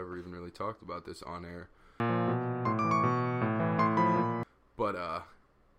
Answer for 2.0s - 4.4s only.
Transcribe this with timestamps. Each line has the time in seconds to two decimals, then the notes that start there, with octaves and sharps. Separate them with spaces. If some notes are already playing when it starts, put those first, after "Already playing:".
Already playing: A#2
2.09 F3
2.28 B2
2.65 A2 C6
2.79 D6
2.84 E3
2.91 C#6
3.03 B2
3.41 A2
3.60 E3
3.78 A2 C6
3.97 F3 B5
4.16 A#2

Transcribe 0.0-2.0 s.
ever even really talked about this on air,